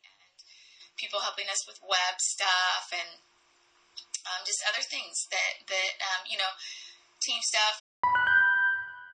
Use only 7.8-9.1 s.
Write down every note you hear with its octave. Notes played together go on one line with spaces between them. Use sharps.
B5
F#6
G6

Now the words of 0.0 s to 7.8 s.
And people helping us with web stuff and um, just other things that that um, you know, team stuff.